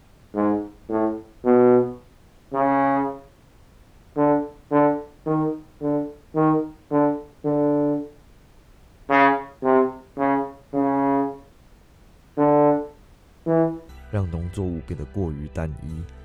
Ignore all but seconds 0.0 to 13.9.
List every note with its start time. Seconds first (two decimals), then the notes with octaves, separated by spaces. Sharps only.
0.35 G#2
0.89 A2
1.44 B2
2.53 C#3
4.17 D3
4.71 D3
5.26 D#3
5.81 D3
6.35 D#3
6.91 D3
7.45 D3
9.09 C#3
9.63 C3
10.18 C#3
10.73 C#3
12.37 D3
13.47 E3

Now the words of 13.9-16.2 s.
让农作物变得过于单一，